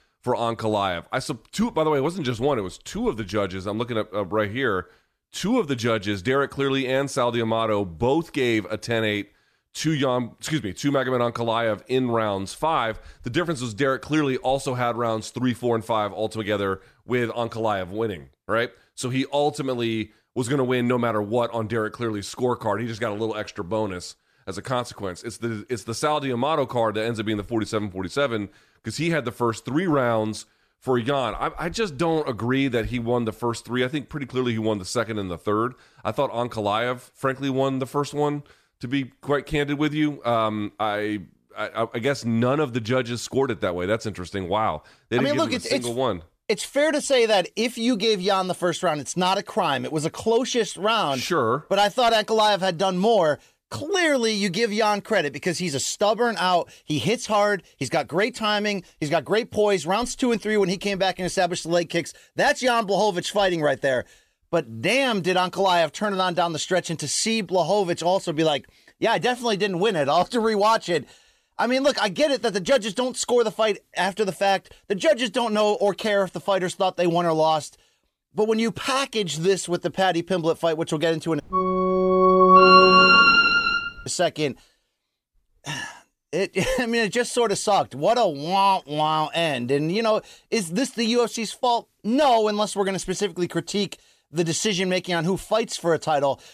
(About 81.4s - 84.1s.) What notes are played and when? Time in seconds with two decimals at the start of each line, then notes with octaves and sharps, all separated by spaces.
81.53 F#3 C#6
82.59 F6